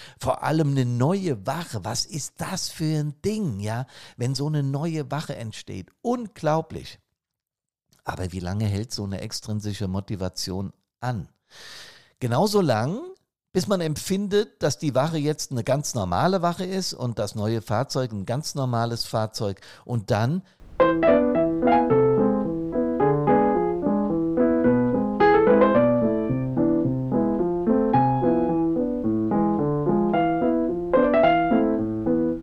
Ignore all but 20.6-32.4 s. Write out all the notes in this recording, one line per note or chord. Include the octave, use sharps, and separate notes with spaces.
E3 C5
E5
B3 D4 D5
E3 E5
B3 E4 F5
G#5
C3 A4
G#3 C4
E3
B3 E4
D3 G#4
G#3 B3 D4 G#4
F3
G#3 D4
E3
B3 E4
B2 B4
G#3 C4
E3 G#4
A4
G#3 C4 E4 B4
C5
B2 D5
A3 E4
C3
E3 B3 D4
C3
G#3 B3 E4
F3
A3 C4
C3 G#5
F3 B3 E4
E3
B3 D4
A2
E3 G#3
D3
F3 G#3
E3 F5
B3 E4
F3
B3 D4 C5
D5
E5
E3 F5
A3 C4 E4
A2
E3 B3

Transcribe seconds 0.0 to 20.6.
Vor allem eine neue Wache. Was ist das für ein Ding, ja? Wenn so eine neue Wache entsteht. Unglaublich. Aber wie lange hält so eine extrinsische Motivation an. Genauso lang, bis man empfindet, dass die Wache jetzt eine ganz normale Wache ist und das neue Fahrzeug ein ganz normales Fahrzeug und dann